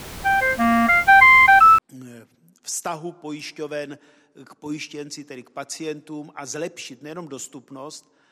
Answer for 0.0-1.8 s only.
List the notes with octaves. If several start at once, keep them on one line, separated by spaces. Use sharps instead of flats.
G5
C5
A#3
F5
G5
C6
G5
E6